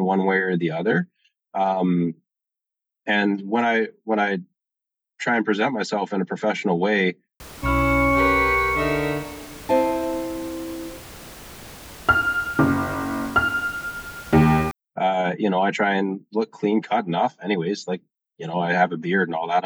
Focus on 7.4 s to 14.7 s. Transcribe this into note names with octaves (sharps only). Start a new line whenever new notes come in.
B1 C#4 E4 C#6 F6
G4 A#4 B4
D3 D#4 A#4 E5
C4 E4 D#5 A5
F6
F#1
F6
D#2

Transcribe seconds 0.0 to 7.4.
one way or the other. Um, and when I when I try and present myself in a professional way,